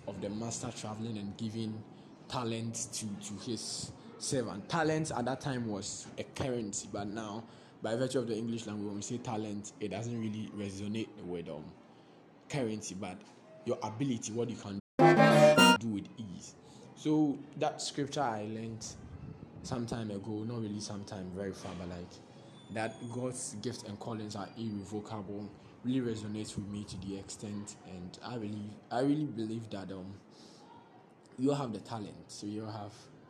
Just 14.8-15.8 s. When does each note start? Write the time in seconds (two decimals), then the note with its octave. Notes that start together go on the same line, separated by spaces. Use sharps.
14.99 D#3 A3 C4 F4
15.17 D#3 A3 C4 C#4 D5
15.30 D3 D#4 F4
15.58 F#3 B3 C4 D#4 A#4 B4 F6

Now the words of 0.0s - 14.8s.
of the master traveling and giving talents to, to his servant. Talents at that time was a currency but now by virtue of the english language when we say talent it doesn't really resonate with um currency. But your ability what you can